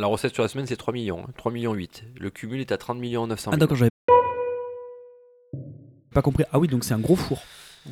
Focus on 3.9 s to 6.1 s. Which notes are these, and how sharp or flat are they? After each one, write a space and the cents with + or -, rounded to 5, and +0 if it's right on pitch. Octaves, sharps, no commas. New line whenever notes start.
B4 -15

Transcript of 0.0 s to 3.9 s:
la recette sur la semaine, c'est 3 millions. hein, 3 millions 8. Le cumul est à 30 900 000. Ah d'accord, j'avais